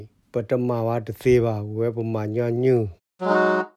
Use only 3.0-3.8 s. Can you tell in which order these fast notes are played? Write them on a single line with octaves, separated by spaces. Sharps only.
F#3 G#3 D#4 F#4